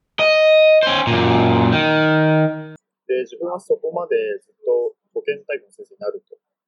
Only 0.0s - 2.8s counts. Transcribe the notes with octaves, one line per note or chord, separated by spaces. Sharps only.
D#5
C#4 C5
F#2 A#2
D#3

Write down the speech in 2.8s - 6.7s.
で、自分はそこまでずっと保健体育の先生になると